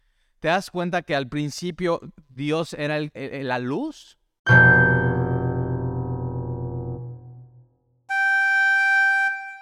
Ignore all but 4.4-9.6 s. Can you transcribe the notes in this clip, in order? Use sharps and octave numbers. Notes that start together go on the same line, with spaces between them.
F1 B2 G6
G5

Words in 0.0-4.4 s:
¿Te das cuenta que al principio Dios era la luz?